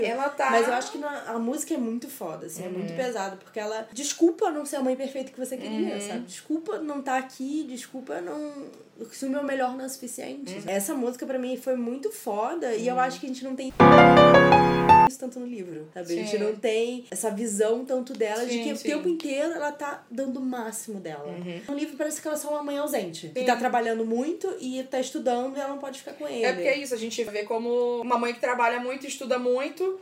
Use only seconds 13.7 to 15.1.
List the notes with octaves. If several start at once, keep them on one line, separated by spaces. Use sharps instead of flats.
C#3 F3 G#3 B3 D6
D5
F5
D5
C#5
G#5
A5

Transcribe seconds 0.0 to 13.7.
Ela tá- Mas eu acho que a música é muito foda, assim, é Uhum. muito pesada, porque ela. Desculpa não ser a mãe perfeita que você queria, Uhum. sabe? Desculpa não estar aqui, desculpa não. Se o meu melhor não é suficiente. Uhum. Essa música pra mim foi muito foda e eu acho que a gente não tem